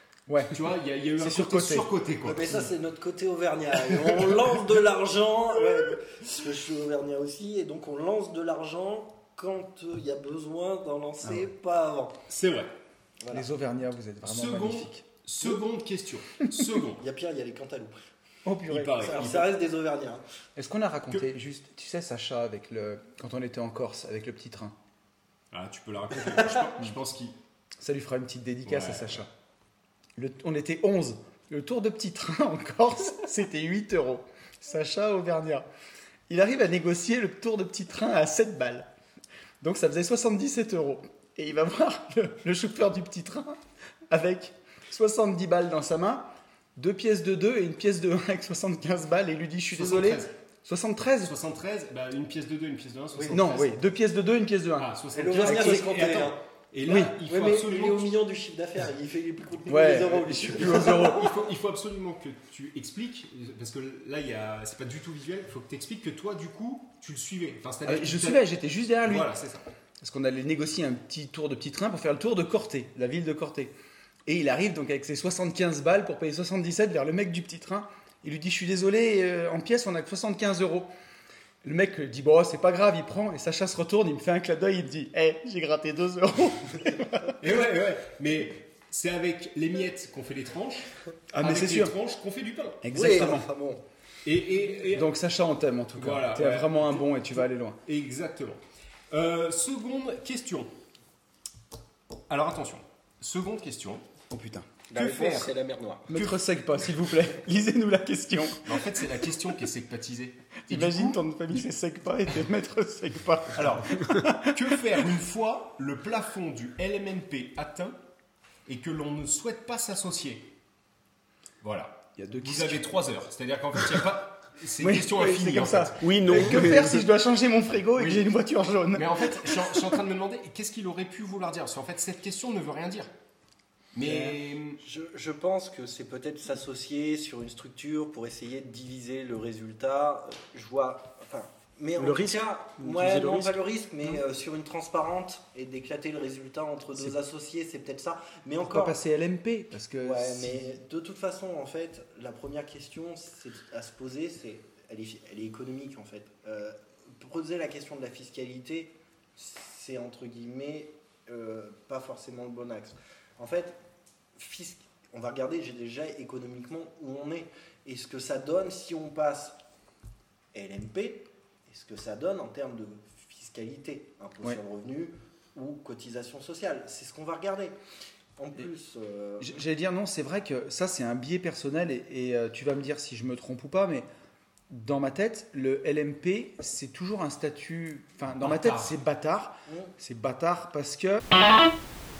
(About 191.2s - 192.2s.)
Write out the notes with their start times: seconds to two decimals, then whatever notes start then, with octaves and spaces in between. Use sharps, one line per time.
191.33 F#3
191.41 G#3
191.49 A3
191.59 E4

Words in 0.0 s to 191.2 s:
Ouais. Tu vois, il y, y a eu un côté surcoté. surcoté, quoi. Ouais, mais ça, c'est notre côté auvergnat. On lance de l'argent. Ouais, parce que je suis auvergnat aussi. Et donc, on lance de l'argent quand euh, il y a besoin d'en lancer, pas avant. C'est vrai. Voilà. Les Auvergnats, vous êtes vraiment Second. magnifiques. Seconde question. Seconde. Il y a pire, il y a les cantaloupes. Oh purée. Il paraît. Il ça reste des Auvergnats. hein. Est-ce qu'on a raconté juste, tu sais, Sacha, avec le, quand on était en Corse, avec le petit train? Ah, tu peux la raconter. je pense, je pense qu'il. Ça lui fera une petite dédicace Ouais. à Sacha. Le- on était 11. Le tour de petit train en Corse, c'était 8 euros. Sacha Auvergnat. Il arrive à négocier le tour de petit train à 7 balles. Donc ça faisait 77 euros. Et il va voir le, le chauffeur du petit train avec 70 balles dans sa main, deux pièces de 2 et une pièce de 1 avec 75 balles. Et lui dit Je suis désolé. 73. 73 73, bah, une pièce de 2, une pièce de 1, 73. Non, oui, deux pièces de 2 une pièce de 1. Ah, Et 73. l'Auvergnat, Et c'est compté. attends. Et là, Oui. il faut Ouais, mais il est absolument. au million du chiffre d'affaires. Il fait les plus coûte Ouais, les euros. je suis plus aux euros. Il faut, il faut absolument que tu expliques, parce que là, il y a, c'est pas du tout visuel, il faut que tu expliques que toi, du coup, tu le suivais. Enfin, c'est-à-dire Ah, je tu suivais, j'étais juste derrière lui. Voilà, c'est ça. Parce qu'on allait négocier un petit tour de petit train pour faire le tour de Corté, la ville de Corté. Et il arrive donc avec ses 75 balles pour payer 77 vers le mec du petit train. Il lui dit Je suis désolé, euh, en pièces on a que 75 euros. Le mec dit Bon, c'est pas grave, il prend. Et Sacha se retourne, il me fait un clin d'œil, il me dit Eh, j'ai gratté 2 euros. Et ouais, ouais. Mais c'est avec les miettes qu'on fait les tranches. Ah, mais avec c'est les sûr. tranches qu'on fait du pain. Exactement. Oui, enfin bon. Et, et, et- Donc Sacha, on t'aime en tout cas. Voilà, T'es ouais. vraiment un bon et tu vas aller loin. Exactement. Euh, seconde question. Alors attention. Seconde question. Oh putain. La Que faire c'est la mer Noire. Me ressec pas, s'il vous plaît. Lisez-nous la question. Mais en fait, c'est la question qui est secpatisée. Imagine coup, ton famille c'est sec pas et t'es maître sec pas. Alors, que faire une fois le plafond du LMNP atteint et que l'on ne souhaite pas s'associer? Voilà. Il y a deux Vous questions. avez trois heures. C'est-à-dire qu'en fait, il n'y a pas. C'est une Oui, question oui, infinie. c'est comme en ça. fait. Oui, non. que faire si je dois changer mon frigo et que j'ai une voiture jaune? Mais en fait, je suis, en, je suis en train de me demander qu'est-ce qu'il aurait pu vouloir dire? Parce qu'en fait, cette question ne veut rien dire. Mais. Je, je pense que c'est peut-être s'associer sur une structure pour essayer de diviser le résultat. Je vois. Enfin, mais Le risque cas, ouais, le non, risque pas le risque, mais euh, sur une transparente et d'éclater le résultat entre deux associés, c'est peut-être ça. Mais Pas encore. passer LMP parce que Ouais, si- mais de toute façon, en fait, la première question à se poser, c'est elle est, elle est économique en fait. Euh, poser la question de la fiscalité, c'est entre guillemets euh, pas forcément le bon axe. En fait, fisc- on va regarder j'ai déjà économiquement où on est et ce que ça donne si on passe LMP et ce que ça donne en termes de fiscalité, impôt Ouais. sur le revenu ou cotisation sociale. C'est ce qu'on va regarder. En plus, euh, J'allais dire non, c'est vrai que ça c'est un biais personnel et, et, euh, tu vas me dire si je me trompe ou pas, mais dans ma tête, le LMP c'est toujours un statut. Enfin, dans ma tête c'est bâtard. Mm. C'est bâtard parce que.